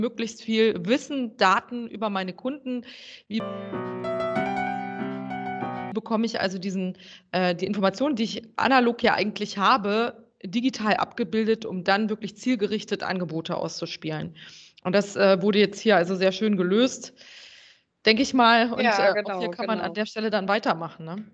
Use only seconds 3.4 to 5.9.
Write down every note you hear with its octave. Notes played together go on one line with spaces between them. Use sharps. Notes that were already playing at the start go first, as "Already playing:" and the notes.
Already playing: A2 G3 C5 D5
B2 F#3
E5
E5
C3 G3 F#5
G5
F#5
G5
C3 G3
F#5
F#5
B2 F#3 G5
F#5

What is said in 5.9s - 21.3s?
bekomme ich also diesen, äh, die Informationen, die ich analog ja eigentlich habe, digital abgebildet, um dann wirklich zielgerichtet Angebote auszuspielen. Und das äh, wurde jetzt hier also sehr schön gelöst denke ich mal. Und ja, äh, genau, hier kann genau. man an der Stelle dann weitermachen. Ne?